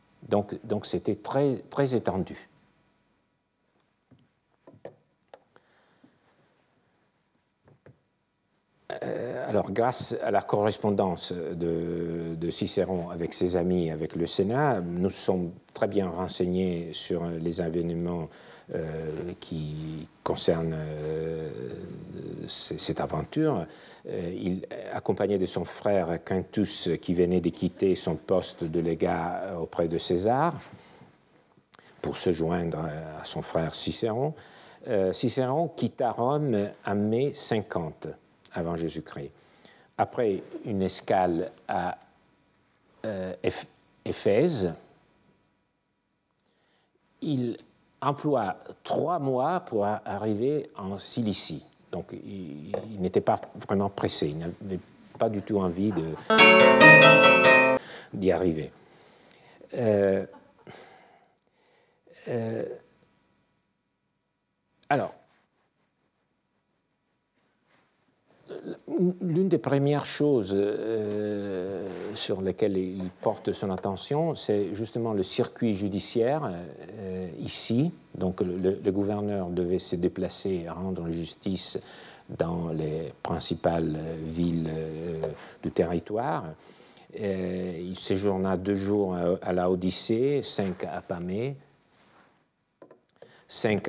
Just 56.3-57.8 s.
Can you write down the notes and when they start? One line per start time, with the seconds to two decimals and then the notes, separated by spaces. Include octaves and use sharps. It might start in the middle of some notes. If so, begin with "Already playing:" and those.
Already playing: A3 A4
56.38 F#3 C#5
56.60 C3
56.81 D#3 D#5
57.01 A3 E5
57.23 F#3 E5
57.44 C3 D#5